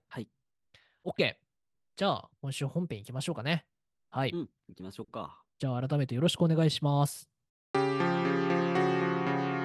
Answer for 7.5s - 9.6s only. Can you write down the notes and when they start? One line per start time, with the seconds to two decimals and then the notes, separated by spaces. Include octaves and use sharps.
7.74 C#3 G4
8.00 F3
8.25 C#3
8.50 F3
8.75 C#3 F#4
9.01 F3
9.26 C#3